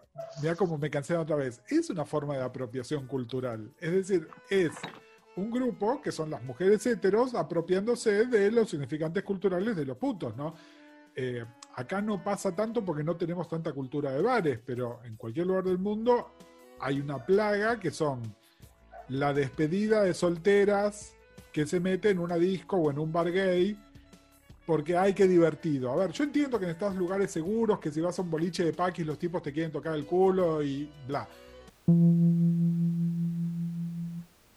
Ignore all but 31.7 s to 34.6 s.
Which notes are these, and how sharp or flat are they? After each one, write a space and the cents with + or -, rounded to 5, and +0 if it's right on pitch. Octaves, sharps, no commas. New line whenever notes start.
E3 +45